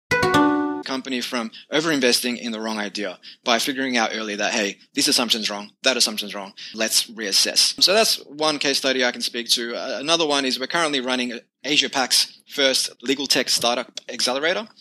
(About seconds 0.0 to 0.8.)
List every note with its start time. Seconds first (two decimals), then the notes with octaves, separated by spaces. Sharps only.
0.11 B4
0.23 F#4
0.34 D4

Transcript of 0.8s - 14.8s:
company from overinvesting in the wrong idea by figuring out early that, hey, this assumption's wrong, that assumption's wrong, let's reassess. So that's one case study I can speak to. Uh, another one is we're currently running Asia Pac's first legal tech startup accelerator.